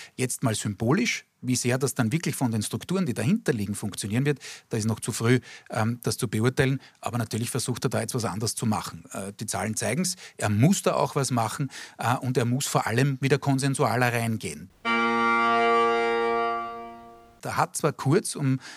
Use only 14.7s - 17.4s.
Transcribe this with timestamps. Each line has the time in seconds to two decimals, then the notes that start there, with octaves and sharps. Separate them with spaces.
14.85 A#2 A#3